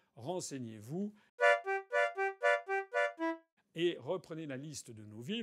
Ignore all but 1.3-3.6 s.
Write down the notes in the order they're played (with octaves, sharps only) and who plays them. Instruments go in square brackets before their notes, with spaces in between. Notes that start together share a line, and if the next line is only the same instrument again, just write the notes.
[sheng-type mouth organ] B4 D5 F5
G4
B4 D5 F5
G4
B4 D5 F5
G4
B4 D5 F5
E4